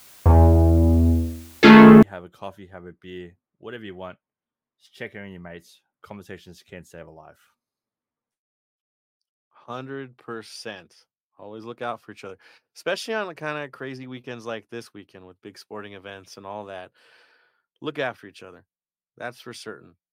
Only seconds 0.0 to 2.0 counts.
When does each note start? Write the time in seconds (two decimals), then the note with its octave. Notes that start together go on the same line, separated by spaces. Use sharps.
0.26 E2
1.63 D#3 A3 C#4 F4 G#4 A4